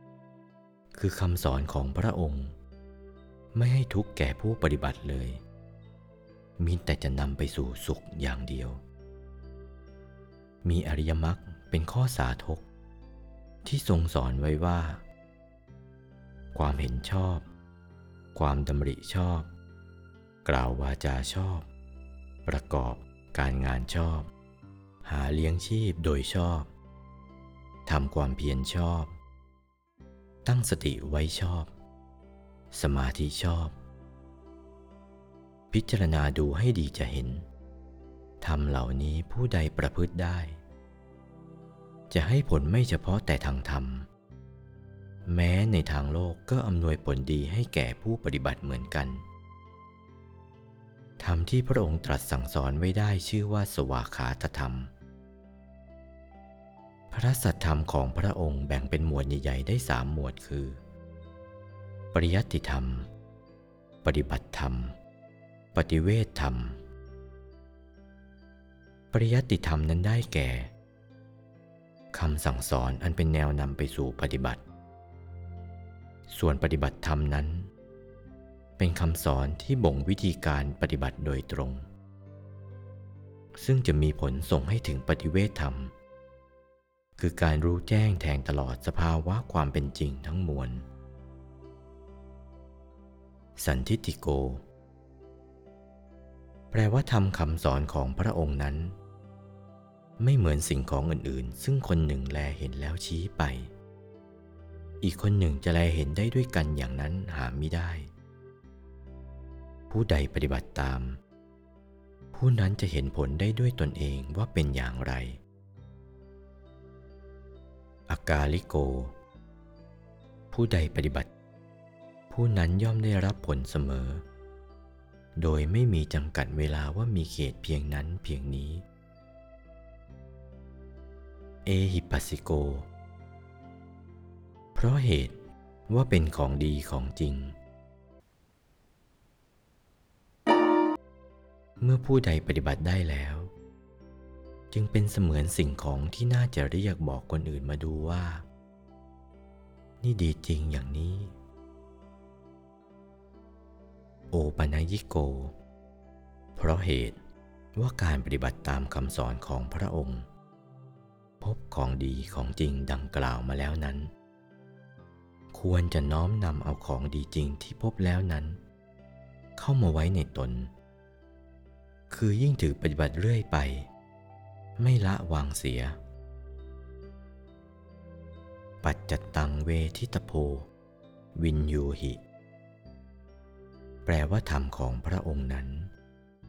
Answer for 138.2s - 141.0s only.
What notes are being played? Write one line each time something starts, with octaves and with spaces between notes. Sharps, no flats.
D#4 F4 D5 A#5